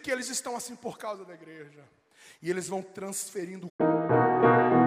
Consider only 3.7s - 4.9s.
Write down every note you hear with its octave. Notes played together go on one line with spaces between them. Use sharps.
E3 A#3 D#4
B2 A#3 D#4 F#4
B2 A#3 D#4 F#4
E3 B3 F#4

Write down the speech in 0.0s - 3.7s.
que eles estão assim por causa da igreja. E eles vão transferindo